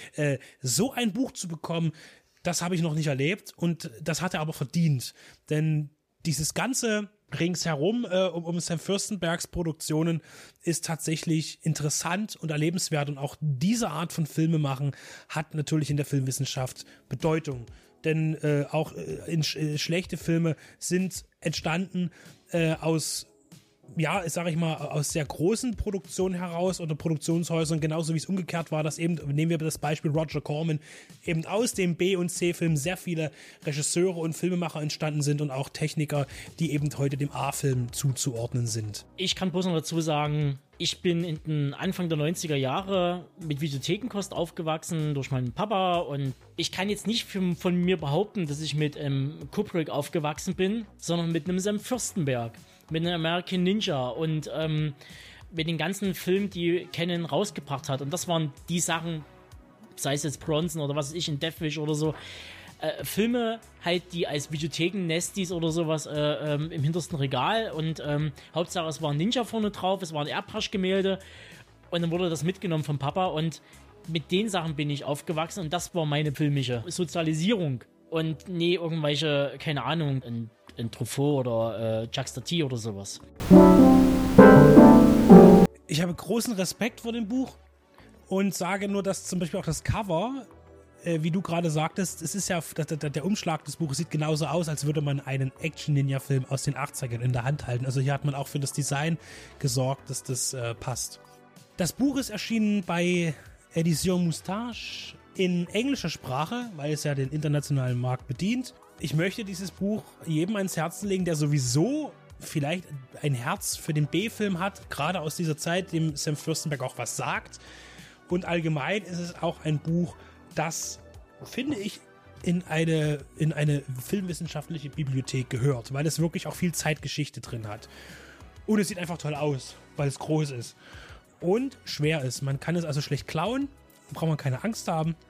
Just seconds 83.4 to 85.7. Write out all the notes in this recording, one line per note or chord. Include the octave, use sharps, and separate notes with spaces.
F#3 D4 E4
C4
G3 G#3 C4 A4 B4 C5
D3
A3 B3 C#4 D4 E4
F3 F#3 G#3 A#3 G4 G#4